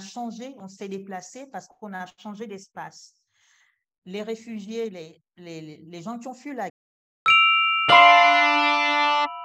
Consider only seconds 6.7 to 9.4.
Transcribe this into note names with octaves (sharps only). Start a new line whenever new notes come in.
E6 D7 F7
D4 F5 B5 C6 F#7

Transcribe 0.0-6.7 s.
changé, on s'est déplacé parce qu'on a changé d'espace. Les réfugiés, les, les, les gens qui ont fui la